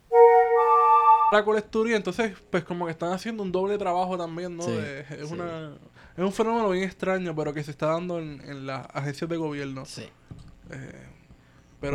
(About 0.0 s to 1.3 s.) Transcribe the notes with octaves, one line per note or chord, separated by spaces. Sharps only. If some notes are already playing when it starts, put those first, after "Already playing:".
A#4 F#5
A5 D6